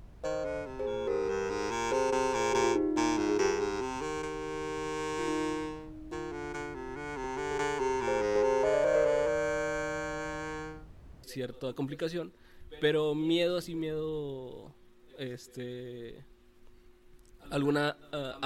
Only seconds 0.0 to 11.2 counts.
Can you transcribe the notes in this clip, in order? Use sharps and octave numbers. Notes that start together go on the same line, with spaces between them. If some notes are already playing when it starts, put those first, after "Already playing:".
D#3 C5 D#5
D3
C3
G#4 C5
A#2
G#2 G4 A#4
G2
G#2
A#2
C3 G#4 C5
C3
A#2
G#4
A#2 G4
F4
D#4
A#2 D#4
G#2 F4
G#4
G2 G4
G#2
C3
D#3
D#3
F4
D#4
D#3 F4
D3
D3
C3
D3
C3
G4
D3
G#4
D3
C3 G4
A#2
G#4 C5
G#2
G#4 C5
C3
D3 D#5
D5
D#3 C5
A#4 D5
D3
D#3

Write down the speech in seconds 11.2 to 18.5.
cierta complicación, pero miedo así, miedo, este alguna uh,